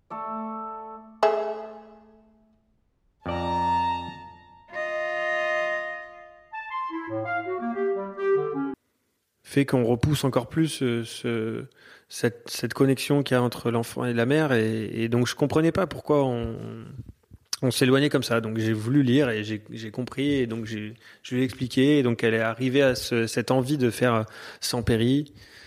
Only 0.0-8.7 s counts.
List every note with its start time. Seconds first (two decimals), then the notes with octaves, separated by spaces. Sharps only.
0.10 A3 A4 D5
1.23 A3 G#4 E5
3.26 F2 D5 A5 A#5
4.71 F4 D#5
6.53 A5
6.70 C6
6.91 E4
7.09 A2
7.25 F5
7.47 F#4
7.60 A#3
7.73 G4
7.95 G3
8.17 G4
8.36 D3
8.54 C#4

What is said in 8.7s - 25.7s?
fait qu'on repousse encore plus euh, ce, cette cette connexion qu'il y a entre l'enfant et la mère et, et donc je comprenais pas pourquoi on on s'éloignait comme ça. Donc j'ai voulu lire et j'ai compris et donc j'ai je lui ai expliqué et donc elle est arrivée à ce, cette envie de faire sans péri